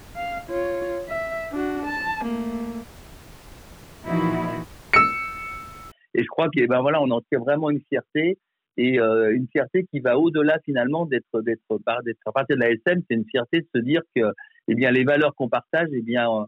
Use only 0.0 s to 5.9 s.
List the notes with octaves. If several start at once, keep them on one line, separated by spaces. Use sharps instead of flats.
F5
F4 C#5
E5
D4 F#4
A5
A3 A#3
A#2 E3 F3 D#4 E4 F#4
E6 C#7